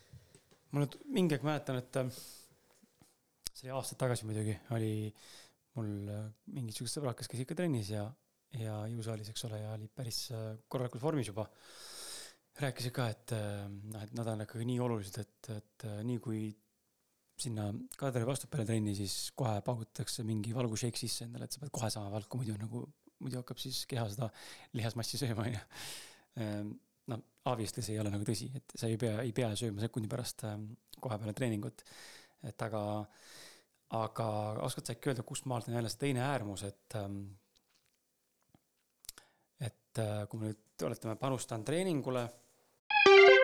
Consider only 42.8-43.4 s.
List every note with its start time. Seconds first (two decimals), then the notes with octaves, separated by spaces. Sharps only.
42.90 G#5
43.06 G4 G5
43.17 F5
43.28 C5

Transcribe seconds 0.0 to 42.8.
ma nüüd mingi aeg mäletan, et äh, see oli aastaid tagasi muidugi, oli mul äh, mingisugused sõbrad, kes käisid ikka trennis ja, ja jõusaalis, eks ole, ja oli päris äh, korralikult vormis juba. rääkisid ka, et noh, et nad on ikkagi nii olulised, et, et nii kui sinna Kadri vastu peale trenni, siis kohe paugutatakse mingi valgušeik sisse endale, et sa pead kohe saama valku, muidu nagu, muidu hakkab siis keha seda lihasmassi sööma, onju. Ehm, noh, obviously see ei ole nagu tõsi, et sa ei pea, ei pea sööma sekundi pärast ehm, kohe peale treeningut. et aga, aga oskad sa äkki öelda, kust maalt on jälle see teine äärmus, et ehm, et äh, kui me nüüd oletame, panustan treeningule